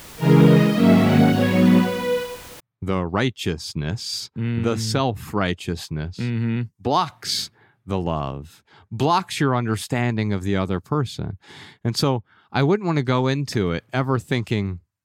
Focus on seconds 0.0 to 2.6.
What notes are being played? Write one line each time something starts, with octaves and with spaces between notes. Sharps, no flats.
C#3 E3 G#3 A#4
D#5
G#2 D#3 F#3 A#3 C#4 E5
F#5
G#2 F#3 B3 C#5
B4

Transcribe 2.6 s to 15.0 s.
the righteousness, the Mm. self righteousness Mm-hmm. blocks the love, blocks your understanding of the other person. And so I wouldn't want to go into it ever thinking